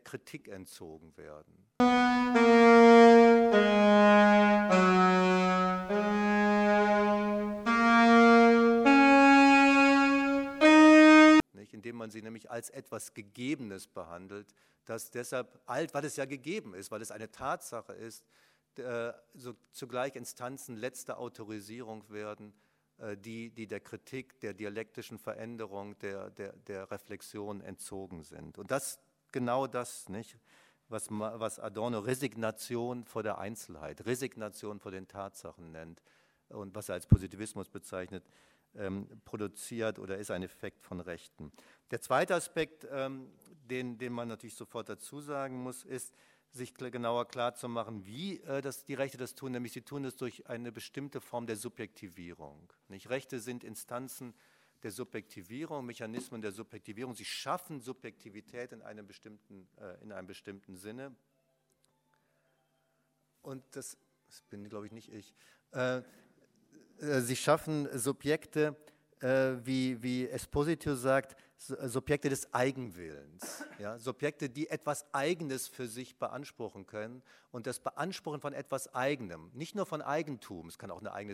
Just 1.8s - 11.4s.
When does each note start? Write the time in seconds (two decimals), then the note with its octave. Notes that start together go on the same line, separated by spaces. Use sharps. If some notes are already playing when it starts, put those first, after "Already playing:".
Already playing: B3
2.34 A#3
3.52 G#3
4.70 F#3
5.90 G#3
7.67 A#3
8.85 C#4
10.62 D#4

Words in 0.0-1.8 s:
Kritik entzogen werden.